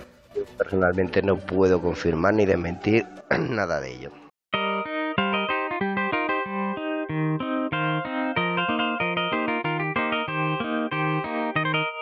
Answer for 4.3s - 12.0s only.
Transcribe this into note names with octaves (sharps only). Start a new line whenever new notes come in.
G3 A#4 D#5
D#4
G3 C5 F5
A#4 D#5
D#4 G4 C5
F4
G3 G4
G4 C5
D#4 F4 A#4
G4 C5
G3
D#4
D#3
C4 D#4
D#3 C5 F5
C4 D#4
F3 A#4 D#5
C5 F5
A#3 D#4
C5 F5
F3 A#4 D#5
A#4 D#5
A#3 D#4 G4 C5
F4 A#4
D#3 F4 A#4
G4
A#3 D#4 G4 C5
A#4 D#5
D#3 G4 C5
A#3 D#4
D#3 G4 C5
A#3 D#4
D#3 D#5
C5
A#4 D#5